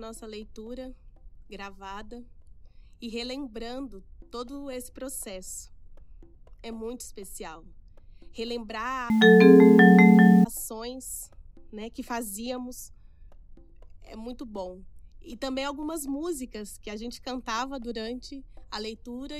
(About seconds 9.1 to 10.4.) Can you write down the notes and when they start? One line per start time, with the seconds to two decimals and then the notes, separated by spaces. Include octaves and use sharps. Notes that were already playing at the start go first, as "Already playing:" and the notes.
Already playing: A3
9.21 F#3 A4
9.40 C4 G#4
9.60 A3
9.79 F#3
9.99 A3
10.19 F#3